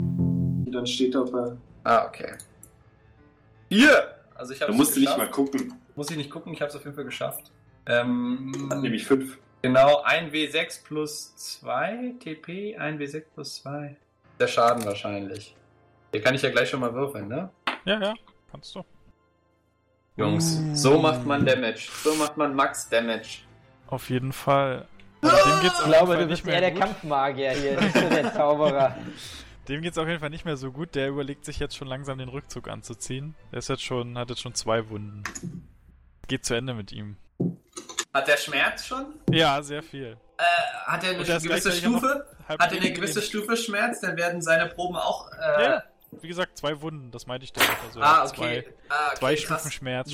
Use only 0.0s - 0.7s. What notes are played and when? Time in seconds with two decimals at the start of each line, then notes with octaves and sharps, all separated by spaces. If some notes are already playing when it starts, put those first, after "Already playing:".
Already playing: F2 C3 F3
0.18 F2 C3 F3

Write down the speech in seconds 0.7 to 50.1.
und dann steht da, ob er. Ah, okay. Hier! Also, ich habe Da musst du nicht mal gucken. Muss ich nicht gucken, ich habe es auf jeden Fall geschafft. Ähm, Hat nämlich fünf. genau, 1W6 plus 2 TP, 1W6 plus 2. Der Schaden wahrscheinlich. Hier kann ich ja gleich schon mal würfeln, ne? Ja, ja, kannst du. Jungs, so macht man Damage. So macht man Max Damage. Auf jeden Fall. Also dem geht's Ich auf glaube, jeden Fall du nicht bist eher mehr der gut. Kampfmagier hier, nicht so der Zauberer. Dem geht's auf jeden Fall nicht mehr so gut. Der überlegt sich jetzt schon langsam den Rückzug anzuziehen. Der ist jetzt schon, hat jetzt schon zwei Wunden. Geht zu Ende mit ihm. Hat der Schmerz schon? Ja, sehr viel. Äh, hat er eine gewisse Stufe? Hat er eine gewisse. Stufe Schmerz? Dann werden seine Proben auch äh, Ja. Wie gesagt, zwei Wunden, das meinte ich damit. Also ah, zwei, okay. ah, okay. zwei. Stufen Schmerz.